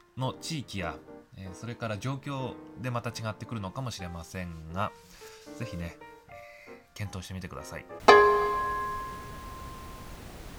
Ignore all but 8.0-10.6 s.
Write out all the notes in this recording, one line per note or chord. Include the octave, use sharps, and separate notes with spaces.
G#4 D5 G5 C6 G#6